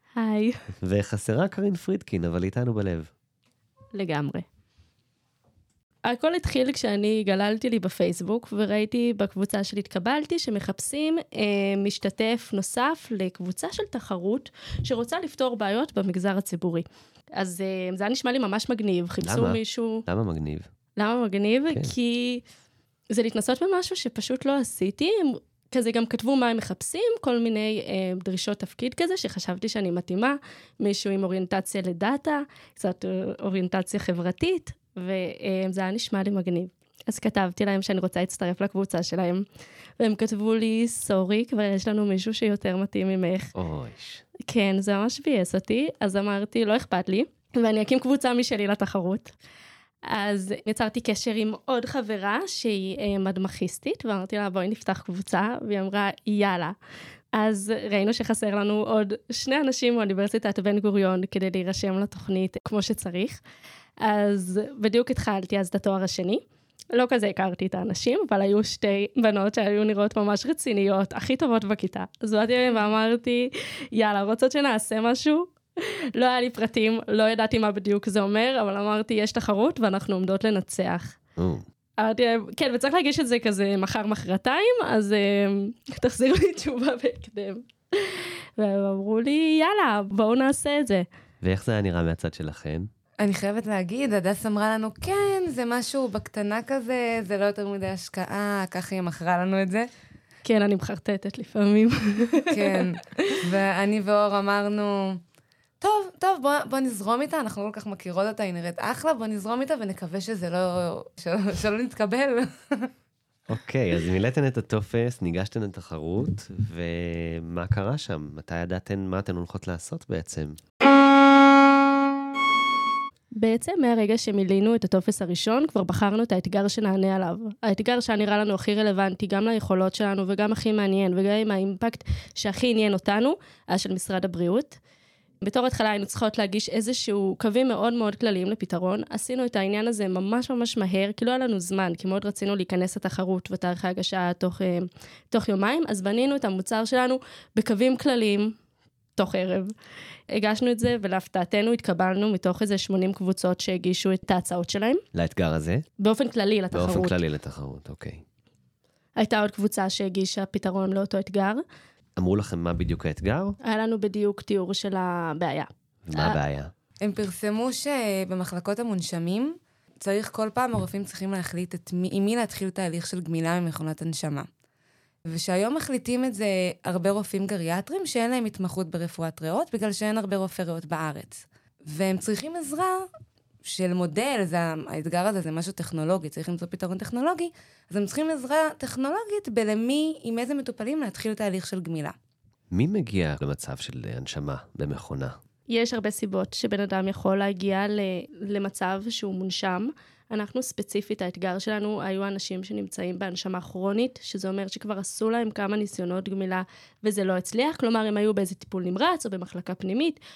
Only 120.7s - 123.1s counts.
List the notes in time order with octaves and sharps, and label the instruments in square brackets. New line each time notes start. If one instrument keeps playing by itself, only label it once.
[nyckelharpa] C#4
C#6